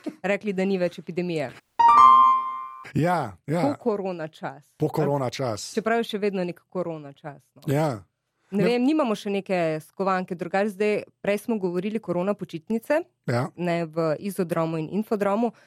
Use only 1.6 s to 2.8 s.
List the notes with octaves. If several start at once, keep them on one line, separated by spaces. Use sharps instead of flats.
A#5
D6
C6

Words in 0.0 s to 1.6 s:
rekli, da ni več epidemije.